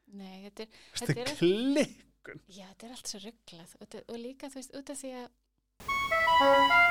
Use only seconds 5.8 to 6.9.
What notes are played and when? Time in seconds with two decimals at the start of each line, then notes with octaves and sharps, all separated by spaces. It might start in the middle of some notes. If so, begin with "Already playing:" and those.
5.89 C#6
6.12 E5
6.27 B5
6.40 C#4
6.53 B5
6.70 F5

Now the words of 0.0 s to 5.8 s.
Nei, þetta er, er er- klikkun? Já, þetta er allt svo rugglað og líka, þú veist, út af því að